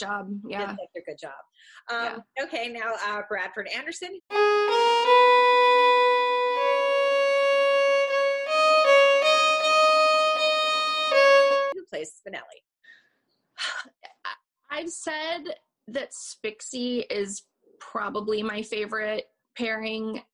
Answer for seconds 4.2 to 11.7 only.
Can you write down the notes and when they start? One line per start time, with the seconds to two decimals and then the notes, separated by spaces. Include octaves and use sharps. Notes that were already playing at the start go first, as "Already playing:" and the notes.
4.31 G#4
4.70 A#4
5.07 B4
6.58 C#5
8.10 C#5
8.48 D#5
8.86 C#5
9.24 D#5
9.62 D#5
10.38 D#5
11.14 C#5